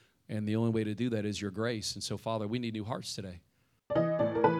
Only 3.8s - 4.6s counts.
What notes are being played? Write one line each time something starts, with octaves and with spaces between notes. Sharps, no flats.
D5
E3 D#5
A2 D5
A#4
E3 B4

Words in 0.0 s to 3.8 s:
And the only way to do that is your grace. And so, Father, we need new hearts today.